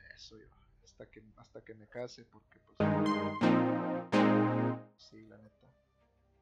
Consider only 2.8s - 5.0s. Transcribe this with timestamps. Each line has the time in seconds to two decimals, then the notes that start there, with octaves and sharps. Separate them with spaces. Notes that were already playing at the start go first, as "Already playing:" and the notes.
Already playing: G2 D#3 G#3 D#4
3.06 C6
3.41 A#2 F3 C4 D#4
4.12 A#2 G#3 C4 D#4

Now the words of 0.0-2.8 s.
a eso, yo, hasta que, hasta que me case, porque pues